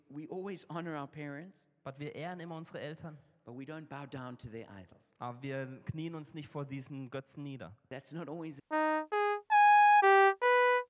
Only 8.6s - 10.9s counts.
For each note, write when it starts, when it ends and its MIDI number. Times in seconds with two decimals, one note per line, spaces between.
8.72 9.01 63
9.12 9.36 68
9.51 10.02 80
10.03 10.29 67
10.42 10.79 71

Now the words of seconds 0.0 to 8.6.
we always honor our parents, Aber wir ehren immer unsere Eltern, but we don't bow down to their idols. aber wir knien uns nicht vor diesen Götzen nieder. That's not always